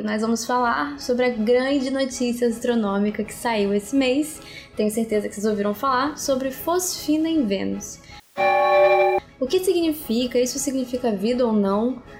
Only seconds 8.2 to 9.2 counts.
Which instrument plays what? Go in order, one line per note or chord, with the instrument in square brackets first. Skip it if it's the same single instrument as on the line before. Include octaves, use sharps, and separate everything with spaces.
[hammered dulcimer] F#4 G#5 [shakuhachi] D5 [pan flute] G5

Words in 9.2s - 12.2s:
O que significa? Isso significa vida ou não?